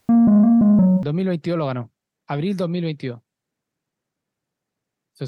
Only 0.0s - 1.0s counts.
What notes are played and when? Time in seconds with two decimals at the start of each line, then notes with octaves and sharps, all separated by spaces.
0.09 A#3
0.27 G#3
0.43 A#3
0.61 G#3
0.79 F#3